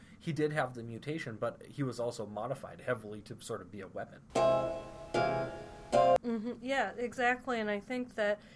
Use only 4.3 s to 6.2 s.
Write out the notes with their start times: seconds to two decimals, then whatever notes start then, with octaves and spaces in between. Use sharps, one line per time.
4.35 C3 E3 G#3 E5
5.14 C3 E3 G#3 F5
5.92 C3 G3 C4 F5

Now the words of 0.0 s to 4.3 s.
he did have the mutation, but he was also modified heavily to sort of be a weapon.